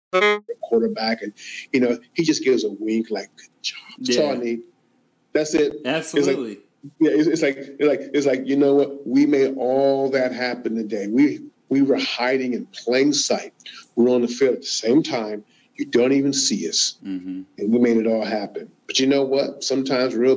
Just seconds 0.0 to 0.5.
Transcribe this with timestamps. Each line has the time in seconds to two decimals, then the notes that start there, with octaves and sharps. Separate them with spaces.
0.14 F#3
0.21 G#3